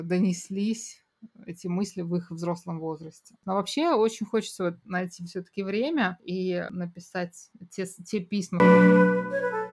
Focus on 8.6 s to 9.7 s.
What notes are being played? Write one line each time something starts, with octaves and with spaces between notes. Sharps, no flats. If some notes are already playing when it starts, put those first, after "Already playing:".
Already playing: B2 F#3 A3 D4 B4
C#5
B4
A4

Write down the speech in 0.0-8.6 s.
донеслись эти мысли в их взрослом возрасте. Но вообще очень хочется вот найти все-таки время и написать те, те письма